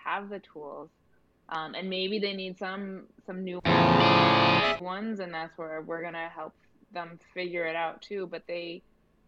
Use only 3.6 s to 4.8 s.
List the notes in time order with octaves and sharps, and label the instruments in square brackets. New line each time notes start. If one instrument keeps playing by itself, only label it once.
[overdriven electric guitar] E2 [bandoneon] A2 C#3 F3
[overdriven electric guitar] G#4 D5
[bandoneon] E5